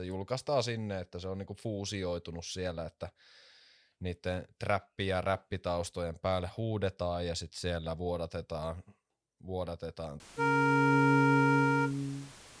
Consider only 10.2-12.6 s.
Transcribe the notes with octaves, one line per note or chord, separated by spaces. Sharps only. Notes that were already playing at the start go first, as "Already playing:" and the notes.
C#3 A#4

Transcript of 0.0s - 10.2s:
se julkaistaan sinne, että se on niinku fuusioitunut siellä, että niiden trappi- ja räppitaustojen päälle huudetaan ja sitten siellä vuodatetaan, vuodatetaan